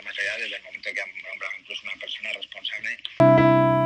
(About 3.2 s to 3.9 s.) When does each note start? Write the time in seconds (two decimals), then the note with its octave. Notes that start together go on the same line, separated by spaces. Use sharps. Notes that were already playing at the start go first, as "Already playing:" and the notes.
Already playing: C3 G3 D4 E4
3.38 E4